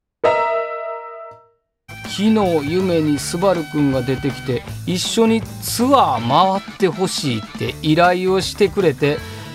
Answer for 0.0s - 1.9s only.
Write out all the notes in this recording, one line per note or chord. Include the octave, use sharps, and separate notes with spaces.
A#4 D#5 E5 A#5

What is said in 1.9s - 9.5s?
昨日夢にスバルくんが出てきて一緒にツアー回ってほしいって依頼をしてくれて